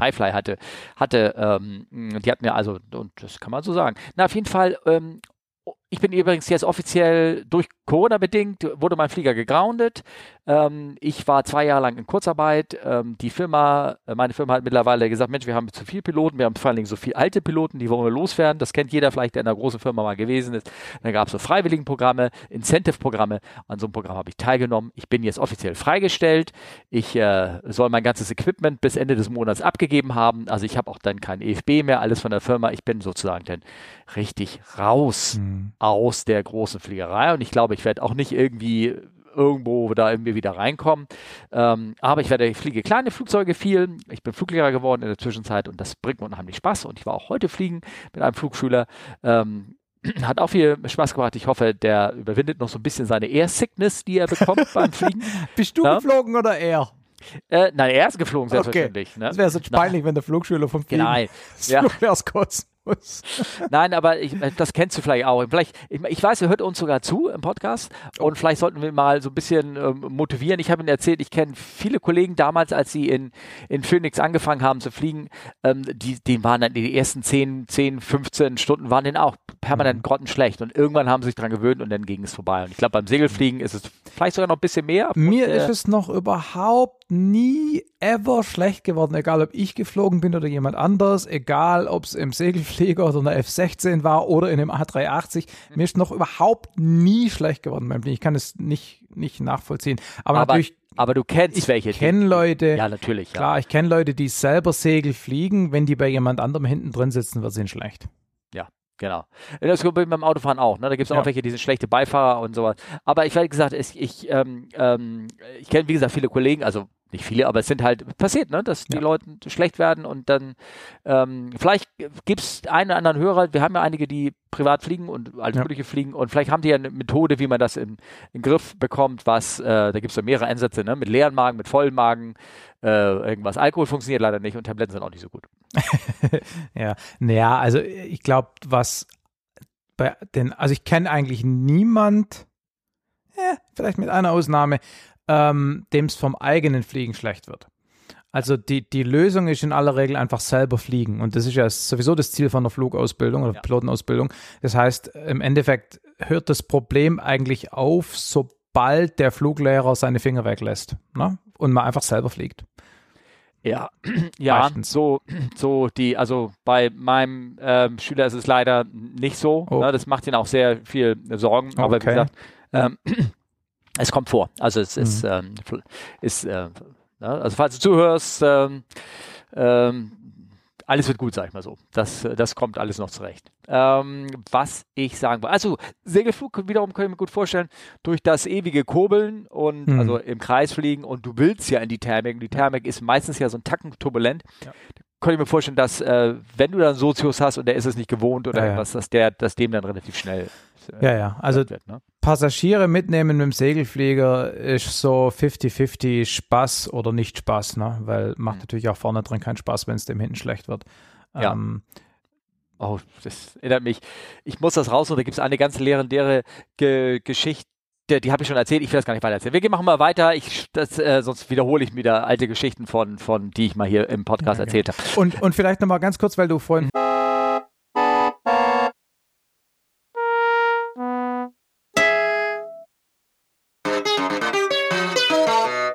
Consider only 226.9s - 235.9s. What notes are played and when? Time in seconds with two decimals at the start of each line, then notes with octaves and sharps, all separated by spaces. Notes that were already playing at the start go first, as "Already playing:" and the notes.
226.95 C4 G#4 E5
227.96 B3 D4 G#4 A5 B5
228.46 A#3 B3 C#5 F5 A5 A#5
230.18 A#4
230.99 B3
231.97 G#4 E5
233.85 G2
234.05 G#4
234.17 F#2
234.30 G2
234.41 A2
234.53 G4
234.70 C#5
234.91 F3
235.16 B4
235.30 D#4
235.47 A3
235.64 B2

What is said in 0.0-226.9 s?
Highfly hatte, hatte ähm, die hat mir also, und das kann man so sagen. Na, auf jeden Fall, ähm, ich bin übrigens jetzt offiziell durch Corona bedingt, wurde mein Flieger gegroundet. Ähm, ich war zwei Jahre lang in Kurzarbeit. Ähm, die Firma, äh, meine Firma hat mittlerweile gesagt, Mensch, wir haben zu viele Piloten, wir haben vor allen Dingen so viele alte Piloten, die wollen wir loswerden. Das kennt jeder vielleicht, der in einer großen Firma mal gewesen ist. Dann gab es so Freiwilligenprogramme, Incentive-Programme. An so einem Programm habe ich teilgenommen. Ich bin jetzt offiziell freigestellt. Ich äh, soll mein ganzes Equipment bis Ende des Monats abgegeben haben. Also ich habe auch dann kein EFB mehr, alles von der Firma. Ich bin sozusagen dann richtig raus. Mhm aus der großen Fliegerei und ich glaube, ich werde auch nicht irgendwie irgendwo da irgendwie wieder reinkommen. Ähm, aber ich werde, ich fliege kleine Flugzeuge viel. Ich bin Fluglehrer geworden in der Zwischenzeit und das bringt mir unheimlich Spaß. Und ich war auch heute fliegen mit einem Flugschüler. Ähm, hat auch viel Spaß gemacht. Ich hoffe, der überwindet noch so ein bisschen seine Air-Sickness, die er bekommt beim Fliegen. Bist du ja? geflogen oder er? Äh, nein, er ist geflogen, selbstverständlich. Okay. Ne? Das wäre so peinlich, wenn der Flugschüler vom Fliegen Nein. Ja. kurz muss. Nein, aber ich, äh, das kennst du vielleicht auch. Vielleicht, ich, ich weiß, er hört uns sogar zu im Podcast oh. und vielleicht sollten wir mal so ein bisschen ähm, motivieren. Ich habe ihm erzählt, ich kenne viele Kollegen damals, als sie in, in Phoenix angefangen haben zu fliegen, ähm, die, denen waren dann die ersten 10, 10, 15 Stunden waren denen auch permanent mhm. grottenschlecht und irgendwann haben sie sich dran gewöhnt und dann ging es vorbei. Und ich glaube, beim Segelfliegen ist es vielleicht sogar noch ein bisschen mehr. Mir und, äh, ist es noch überhaupt nie ever schlecht geworden, egal ob ich geflogen bin oder jemand anders, egal ob es im Segelflieger oder einer F-16 war oder in einem A380. Mir ist noch überhaupt nie schlecht geworden beim Fliegen. Ich kann es nicht, nicht nachvollziehen. Aber, aber natürlich aber du kennst ich welche. Ich kenne Leute. Ja, natürlich. Klar, ich kenne Leute, die selber Segel fliegen. Wenn die bei jemand anderem hinten drin sitzen, wird es ihnen schlecht. Ja, genau. Das kommt beim Autofahren auch. Ne? Da gibt es auch welche, die sind schlechte Beifahrer und sowas. Aber ich werde gesagt, ich, ich, ähm, ähm, ich kenne, wie gesagt, viele Kollegen, also nicht viele, aber es sind halt passiert, ne, dass die ja. Leute schlecht werden und dann ähm, vielleicht gibt es einen oder anderen Hörer, wir haben ja einige, die privat fliegen und alles ja. mögliche fliegen und vielleicht haben die ja eine Methode, wie man das im, im Griff bekommt, was, äh, da gibt es ja mehrere Ansätze, ne, mit leeren Magen, mit vollen Magen, äh, irgendwas. Alkohol funktioniert leider nicht und Tabletten sind auch nicht so gut. ja, naja, also ich glaube, was bei den, also ich kenne eigentlich niemand, ja, vielleicht mit einer Ausnahme, ähm, dem es vom eigenen Fliegen schlecht wird. Also die, die Lösung ist in aller Regel einfach selber fliegen. Und das ist ja sowieso das Ziel von der Flugausbildung oder ja. Pilotenausbildung. Das heißt, im Endeffekt hört das Problem eigentlich auf, sobald der Fluglehrer seine Finger weglässt ne? und man einfach selber fliegt. Ja, ja, so, so die, also bei meinem ähm, Schüler ist es leider nicht so. Oh. Ne? Das macht ihn auch sehr viel Sorgen. Aber wie gesagt, ähm, es kommt vor. Also es mhm. ist, ähm, ist äh, also falls du zuhörst, ähm, ähm, alles wird gut, sag ich mal so. Das, das kommt alles noch zurecht. Ähm, was ich sagen wollte, also Segelflug wiederum kann ich mir gut vorstellen, durch das ewige Kurbeln und mhm. also im Kreis fliegen und du willst ja in die Thermik. Die Thermik ist meistens ja so ein Tacken turbulent. Ja. Könnte ich mir vorstellen, dass äh, wenn du dann Sozius hast und der ist es nicht gewohnt oder ja, irgendwas, dass der, dass dem dann relativ schnell äh, ja, ja. Also wird, ne? Passagiere mitnehmen mit dem Segelflieger ist so 50-50 Spaß oder nicht Spaß, ne? Weil macht mhm. natürlich auch vorne drin keinen Spaß, wenn es dem hinten schlecht wird. Ja. Ähm, Oh, das erinnert mich. Ich muss das raus und da gibt es eine ganz legendäre Ge Geschichte, die, die habe ich schon erzählt, ich will das gar nicht weiter erzählen. Wir machen mal weiter, ich, das, äh, sonst wiederhole ich wieder alte Geschichten von, von, die ich mal hier im Podcast okay. erzählt habe. Und, und vielleicht nochmal ganz kurz, weil du vorhin mhm.